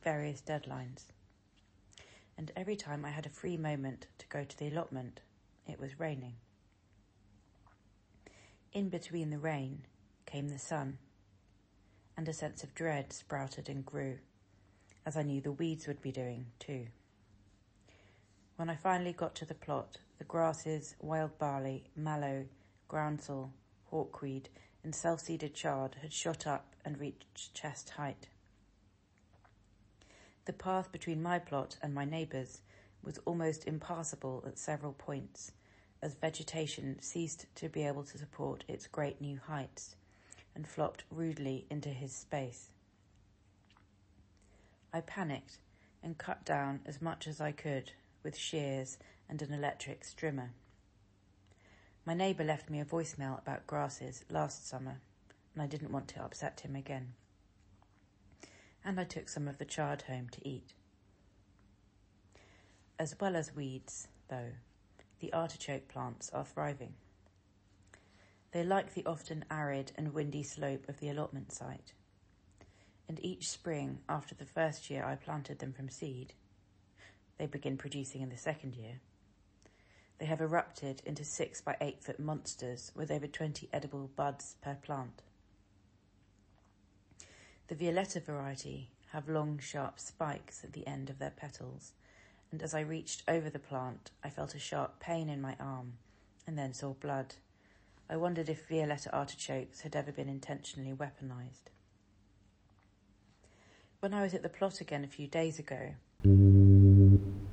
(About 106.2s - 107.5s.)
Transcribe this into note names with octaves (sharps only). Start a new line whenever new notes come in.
G2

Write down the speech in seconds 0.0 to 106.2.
various deadlines. And every time I had a free moment to go to the allotment, it was raining. In between the rain came the sun, and a sense of dread sprouted and grew, as I knew the weeds would be doing too. When I finally got to the plot, the grasses, wild barley, mallow, groundsel, hawkweed, and self-seeded chard had shot up and reached chest height. The path between my plot and my neighbour's was almost impassable at several points, as vegetation ceased to be able to support its great new heights and flopped rudely into his space. I panicked and cut down as much as I could with shears and an electric strimmer. My neighbour left me a voicemail about grasses last summer, and I didn't want to upset him again. And I took some of the chard home to eat. As well as weeds, though, the artichoke plants are thriving. They like the often arid and windy slope of the allotment site. And each spring, after the first year I planted them from seed, they begin producing in the second year they have erupted into six by eight foot monsters with over 20 edible buds per plant. The Violetta variety have long sharp spikes at the end of their petals, and as I reached over the plant, I felt a sharp pain in my arm and then saw blood. I wondered if Violetta artichokes had ever been intentionally weaponized. When I was at the plot again a few days ago,